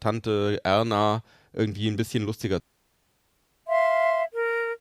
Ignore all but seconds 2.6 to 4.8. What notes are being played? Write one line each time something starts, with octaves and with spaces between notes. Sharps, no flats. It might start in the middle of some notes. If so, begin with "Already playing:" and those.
E5 F5 C6
A#4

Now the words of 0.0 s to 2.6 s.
Tante Erna irgendwie ein bisschen lustiger